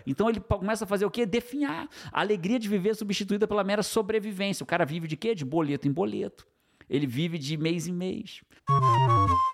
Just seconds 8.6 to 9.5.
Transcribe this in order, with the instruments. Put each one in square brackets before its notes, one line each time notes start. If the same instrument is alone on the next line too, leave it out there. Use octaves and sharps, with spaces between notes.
[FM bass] C#3 [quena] C#6
[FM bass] C3 [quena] C6
[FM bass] A#2
[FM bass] C3 [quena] A#5
[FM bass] A#2 [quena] C#6
[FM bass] G2
[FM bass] F2 [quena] C#6
[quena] C6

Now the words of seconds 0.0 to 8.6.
Então ele começa a fazer o quê? Definhar. A alegria de viver é substituída pela mera sobrevivência. O cara vive de quê? De boleto em boleto. Ele vive de mês em mês,